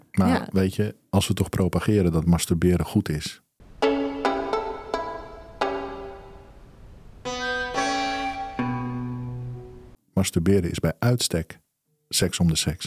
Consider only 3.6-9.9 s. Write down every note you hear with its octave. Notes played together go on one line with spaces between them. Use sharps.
C#4 A4 C#5
G3 C#4 E4
A4
E4
G3 C#4
B3
G6
A3 C#4 C#5 G5
B2